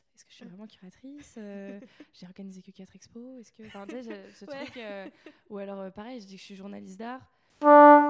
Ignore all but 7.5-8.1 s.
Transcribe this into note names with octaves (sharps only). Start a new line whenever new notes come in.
D4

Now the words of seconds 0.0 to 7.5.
est-ce que je suis vraiment curatrice j'ai organisé que 4 expos est-ce que enfin tu sais ce truc ou alors pareil je dis que je suis journaliste d'art.